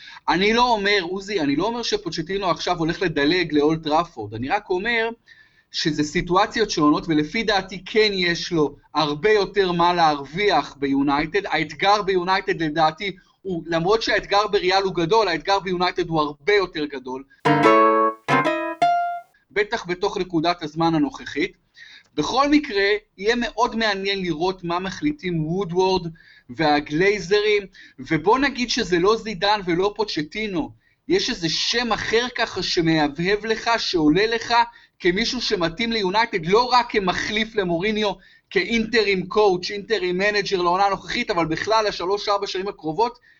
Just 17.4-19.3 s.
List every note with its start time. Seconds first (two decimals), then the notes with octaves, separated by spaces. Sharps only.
17.45 G2 D3 A#3 D#4 A#5
17.63 A3 E4 G#4 A4 C#5
18.28 C#3 F#3 B3 C4 A#4
18.45 E4 D#5
18.82 F5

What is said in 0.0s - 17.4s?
אני לא אומר, עוזי, אני לא אומר שפוצ'טינו עכשיו הולך לדלג לאולד טראפורד, אני רק אומר שזה סיטואציות שונות, ולפי דעתי כן יש לו הרבה יותר מה להרוויח ביונייטד. האתגר ביונייטד לדעתי הוא, למרות שהאתגר בריאל הוא גדול, האתגר ביונייטד הוא הרבה יותר גדול.